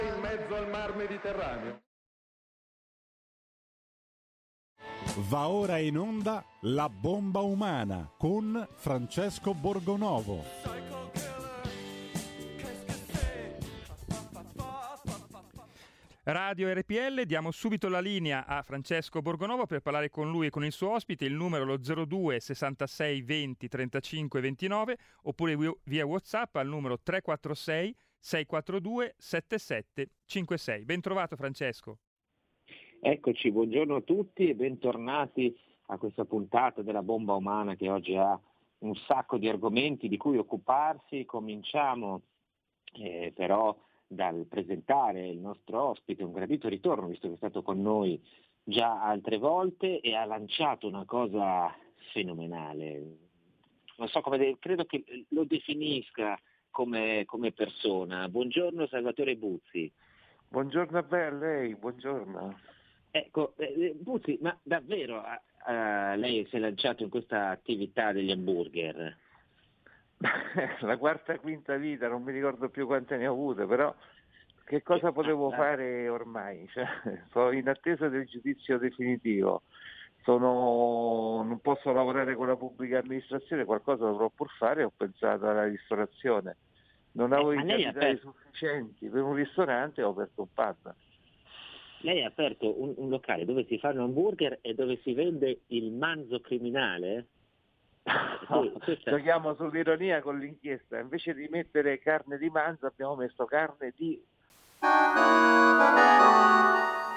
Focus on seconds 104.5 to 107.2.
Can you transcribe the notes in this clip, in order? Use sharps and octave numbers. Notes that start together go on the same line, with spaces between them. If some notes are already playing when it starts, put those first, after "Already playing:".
D4 D#4 F#4 G5 G#5
A#3 E4 C#5 D#6 F#6
C#4 D4 E4 B4
B3 G#4 D5 G#5 A#5
A3 F#4 G4 D#6 F#6
A#5